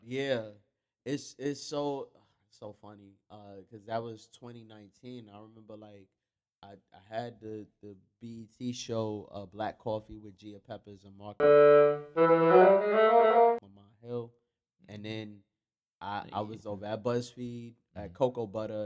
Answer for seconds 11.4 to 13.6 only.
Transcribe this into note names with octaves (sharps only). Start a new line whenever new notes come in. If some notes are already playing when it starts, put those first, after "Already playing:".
Already playing: D3
E3
E3
E3
F#3
G3
G#3
A3
A#3
A3
A#3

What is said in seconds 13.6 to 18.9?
Lamont Hill, and then I I was over at BuzzFeed at Mhm. Cocoa Butter,